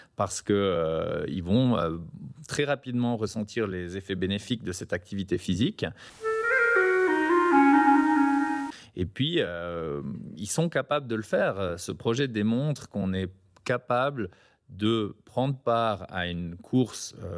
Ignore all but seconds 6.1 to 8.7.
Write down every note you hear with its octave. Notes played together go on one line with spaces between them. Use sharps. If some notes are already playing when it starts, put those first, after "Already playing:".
A4
A#4
C5
A#4
F#4
D#4
F4
C#4
D#4
C#4
D#4
C#4
D#4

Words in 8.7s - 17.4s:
Et puis, euh, ils sont capables de le faire. Ce projet démontre qu'on est capable de prendre part à une course